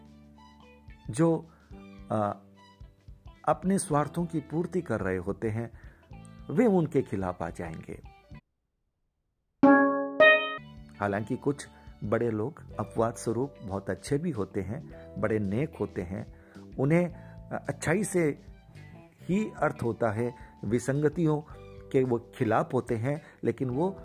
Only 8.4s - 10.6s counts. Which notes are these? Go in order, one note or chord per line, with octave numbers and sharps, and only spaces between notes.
C#4
D#5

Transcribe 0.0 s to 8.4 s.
जो आ, अपने स्वार्थों की पूर्ति कर रहे होते हैं वे उनके खिलाफ आ जाएँगे।